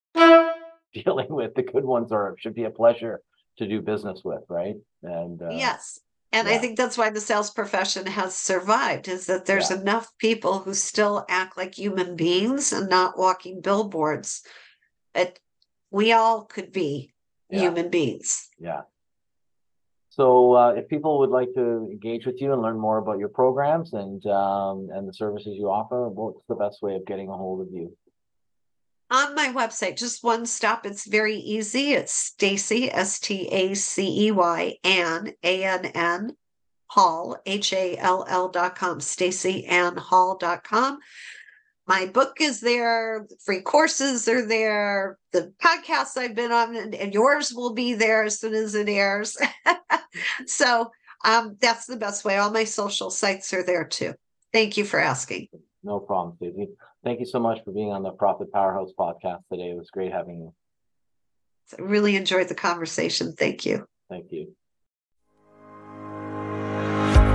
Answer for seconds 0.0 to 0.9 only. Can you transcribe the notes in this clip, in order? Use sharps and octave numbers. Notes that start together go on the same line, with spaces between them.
E4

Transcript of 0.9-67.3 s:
dealing with. The good ones are, should be a pleasure to do business with, right? And, uh, yes. And yeah. I think that's why the sales profession has survived is that there's yeah. enough people who still act like human beings and not walking billboards. It, we all could be yeah. human beings. Yeah. So uh, if people would like to engage with you and learn more about your programs and um, and the services you offer, what's the best way of getting a hold of you? On my website, just one stop. It's very easy. It's Stacey, S T A C E Y, Ann, A N N, Hall, H A L L dot com, dot com. My book is there, free courses are there, the podcasts I've been on, and, and yours will be there as soon as it airs. so um, that's the best way. All my social sites are there too. Thank you for asking. No problem, Susie. Thank you so much for being on the Profit Powerhouse podcast today. It was great having you. I really enjoyed the conversation. Thank you. Thank you.